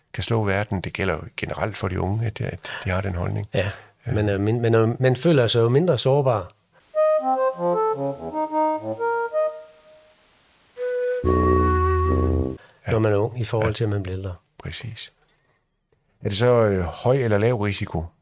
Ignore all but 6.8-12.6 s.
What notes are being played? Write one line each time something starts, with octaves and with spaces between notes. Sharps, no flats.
D#5
C4
C5
F3
A4
C#3
E2
D#4
D#4
A2
A#4
D#5
B4
B1 E2 F#4
C2